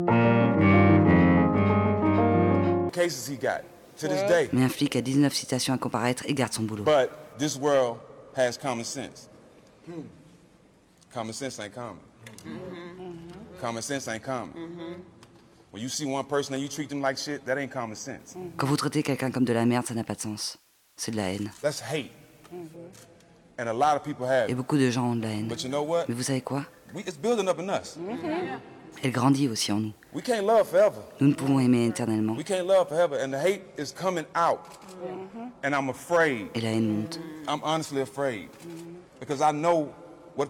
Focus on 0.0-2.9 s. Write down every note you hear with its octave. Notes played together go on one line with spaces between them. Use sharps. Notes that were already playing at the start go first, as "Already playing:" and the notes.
Already playing: F3
A#2 A#4
G3
C#4
G2 D#3
F4
D#3
F2 G#3
C4
G#3
G2 G#3
G#3
G#3
G2 D#4
A#3
F3
C#4
F4